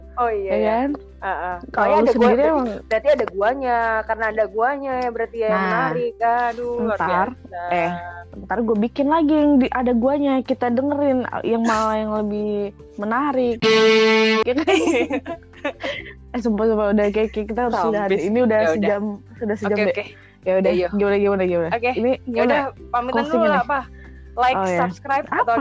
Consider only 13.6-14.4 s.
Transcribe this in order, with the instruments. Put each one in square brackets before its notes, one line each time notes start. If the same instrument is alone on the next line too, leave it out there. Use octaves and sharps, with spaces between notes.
[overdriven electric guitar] A3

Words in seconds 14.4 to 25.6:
ya kan eh sumpah sumpah udah kayak kita sudah Habis. ini udah Ya udah. sejam sudah sejam Oke dek oke. Ya udah Iya. gimana gimana gimana Oke. ini Ya gimana udah pamitan dulu lah ini. apa? Like, Oh, iya. subscribe atau Apa?